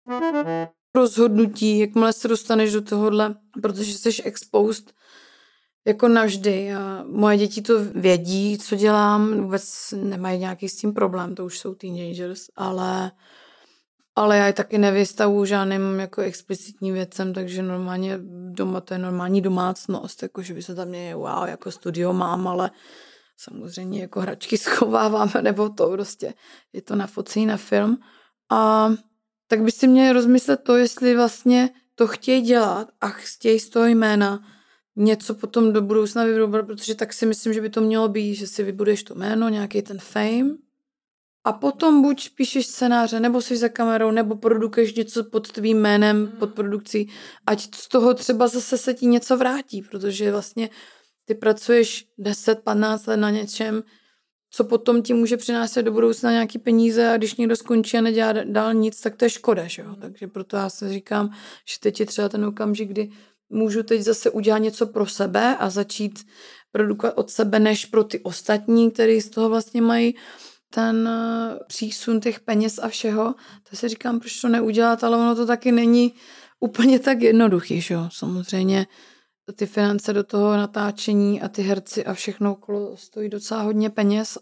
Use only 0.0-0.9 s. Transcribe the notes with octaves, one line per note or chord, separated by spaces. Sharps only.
B3
E4
D4
E3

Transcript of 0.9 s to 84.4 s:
rozhodnutí, jakmile se dostaneš do tohohle, protože jsi exposed jako navždy. A moje děti to vědí, co dělám, vůbec nemají nějaký s tím problém, to už jsou teenagers, ale, ale já je taky nevystavu žádným jako explicitním věcem, takže normálně doma to je normální domácnost, jako že by se tam měli, wow, jako studio mám, ale samozřejmě jako hračky schováváme, nebo to prostě je to na focí, na film. A tak by si měli rozmyslet to, jestli vlastně to chtějí dělat a chtějí z toho jména něco potom do budoucna vybudovat, protože tak si myslím, že by to mělo být, že si vybudeš to jméno, nějaký ten fame a potom buď píšeš scénáře, nebo jsi za kamerou, nebo produkuješ něco pod tvým jménem, mhm. pod produkcí, ať z toho třeba zase se ti něco vrátí, protože vlastně ty pracuješ 10-15 let na něčem, co potom ti může přinášet do budoucna nějaký peníze a když někdo skončí a nedělá dál nic, tak to je škoda, že jo? Mhm. Takže proto já se říkám, že teď je třeba ten okamžik, kdy můžu teď zase udělat něco pro sebe a začít produkovat od sebe, než pro ty ostatní, kteří z toho vlastně mají ten eh, přísun těch peněz a všeho, tak si říkám, proč to neudělat, ale ono to taky není úplně tak jednoduchý, že jo. Samozřejmě ty finance do toho natáčení a ty herci a všechno okolo stojí docela hodně peněz